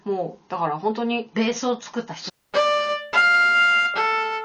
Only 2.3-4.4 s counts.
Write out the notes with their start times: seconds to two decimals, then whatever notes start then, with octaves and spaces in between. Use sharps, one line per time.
2.54 D5
3.13 F5
3.96 A4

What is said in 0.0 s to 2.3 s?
もう、だから本当に、ベースを作った人。